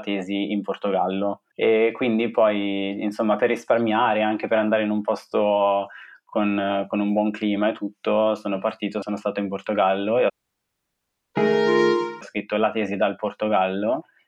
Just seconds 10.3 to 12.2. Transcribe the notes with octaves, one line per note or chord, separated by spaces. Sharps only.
D#3 A3 G#4 A#4
F4